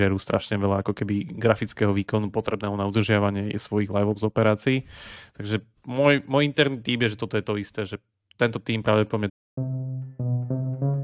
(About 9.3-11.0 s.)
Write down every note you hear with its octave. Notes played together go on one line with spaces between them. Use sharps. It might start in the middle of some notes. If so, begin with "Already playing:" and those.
C3
B2
C3
C#3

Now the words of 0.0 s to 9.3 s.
žerú strašne veľa ako keby grafického výkonu potrebného na udržiavanie svojich live ops operácií. Takže môj, môj interný tým je, že toto je to isté, že tento tým pravdepodobne